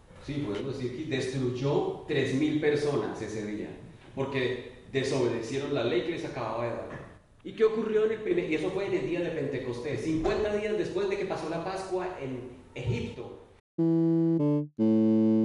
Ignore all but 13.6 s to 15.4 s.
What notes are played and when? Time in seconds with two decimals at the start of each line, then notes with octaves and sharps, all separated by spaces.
13.78 E3
14.39 D3
14.79 A2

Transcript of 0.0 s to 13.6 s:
sí, podemos decir que destruyó 3.000 personas ese día, porque desobedecieron la ley que les acababa de dar. ¿Y qué ocurrió en el? Y eso fue en el día de Pentecostés, 50 días después de que pasó la Pascua en Egipto.